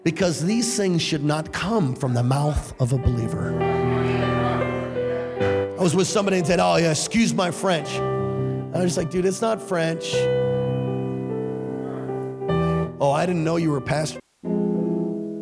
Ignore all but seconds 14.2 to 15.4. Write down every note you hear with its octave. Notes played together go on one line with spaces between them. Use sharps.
F2 G#3
E3